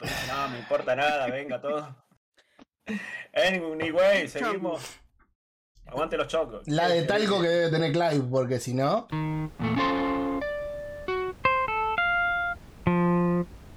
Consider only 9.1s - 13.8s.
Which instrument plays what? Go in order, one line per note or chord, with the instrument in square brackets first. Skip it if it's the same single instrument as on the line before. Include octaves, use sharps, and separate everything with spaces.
[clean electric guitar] D#3
E2 A#2 A3
C#4 D4 F4 A4 C5 C6
D5
F#4
[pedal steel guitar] C5
A4
F5
F3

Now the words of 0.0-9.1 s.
Dice, no, me importa nada, venga todo. Anyway, seguimos. Aguante los chocos. La de talco que debe tener Clive, porque si no.